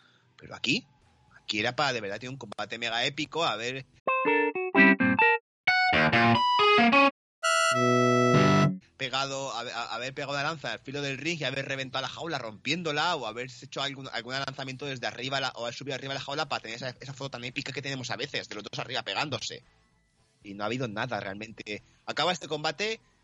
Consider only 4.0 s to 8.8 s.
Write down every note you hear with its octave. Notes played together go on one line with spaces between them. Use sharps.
C5
D4 A4 A#4
F#4
G3 C4 C#4 E4 G4
G2 A#2 C4
A#4 A5
F#5
D#2
A#2
B5
G#4
A#3
C#4
E5 F6 F#6
B2 E5
D3 G3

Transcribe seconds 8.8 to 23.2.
pegado, haber, haber pegado una lanza al filo del ring y haber reventado la jaula rompiéndola, o haber hecho algún, algún lanzamiento desde arriba la- o haber subido arriba la jaula para tener esa, foto tan épica que tenemos a veces, de los dos arriba pegándose. Y no ha habido nada realmente. Acaba este combate